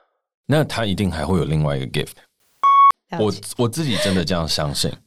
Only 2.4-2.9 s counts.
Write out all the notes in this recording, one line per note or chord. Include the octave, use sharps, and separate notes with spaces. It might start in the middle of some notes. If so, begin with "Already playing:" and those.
C#6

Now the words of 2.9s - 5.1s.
我我自己真的这样相信。